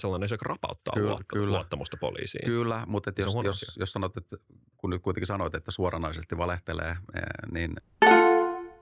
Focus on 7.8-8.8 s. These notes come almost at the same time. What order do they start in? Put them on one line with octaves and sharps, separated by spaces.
A4 F#5 F4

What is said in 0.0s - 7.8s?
sellainen, joka rapauttaa kyllä, luot, kyllä, luottamusta poliisiin. Kyllä, mutta jos, jos, jos sanot, että kun nyt kuitenkin sanoit, että suoranaisesti valehtelee, niin,